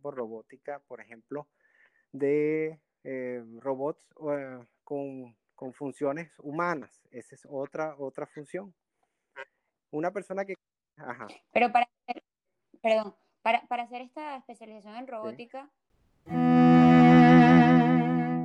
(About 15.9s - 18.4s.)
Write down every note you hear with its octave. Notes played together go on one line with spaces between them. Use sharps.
E3 B3